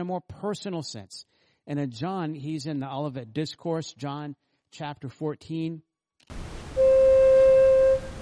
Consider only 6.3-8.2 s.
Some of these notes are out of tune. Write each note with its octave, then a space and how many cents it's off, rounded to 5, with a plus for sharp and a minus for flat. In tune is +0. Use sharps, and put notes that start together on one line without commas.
C5 +20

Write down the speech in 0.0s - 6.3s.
a more personal sense. And in John, he's in the Olivet Discourse, John chapter 14,